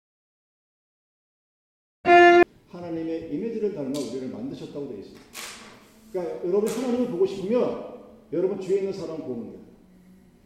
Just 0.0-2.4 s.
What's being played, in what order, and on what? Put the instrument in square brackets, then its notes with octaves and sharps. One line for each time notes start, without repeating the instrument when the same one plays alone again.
[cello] F4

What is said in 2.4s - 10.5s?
하나님의 이미지를 닮아 우리를 만드셨다고 되어 있습니다. 그러니까 여러분 하나님을 보고 싶으면 여러분 주위에 있는 사람 보는 거예요.